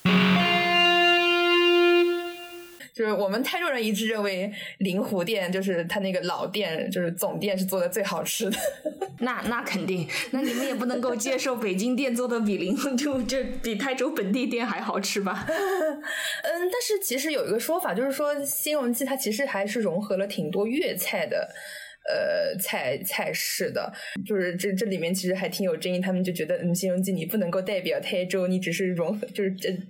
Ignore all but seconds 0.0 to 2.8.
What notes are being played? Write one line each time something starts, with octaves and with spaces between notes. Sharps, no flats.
F#3 G#4
F4 F5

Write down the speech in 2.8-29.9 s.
就是我们泰州人一致认为灵湖店就是他那个老店，就是总店是做的最好吃的。那那肯定，那你们也不能够接受北京店做的比临就就比泰州本地店还好吃吧？嗯，但是其实有一个说法，就是说新荣记它其实还是融合了挺多粤菜的。呃，菜菜式的，就是这这里面其实还挺有争议，他们就觉得，嗯，新荣记你不能够代表泰州，你只是融合，就是这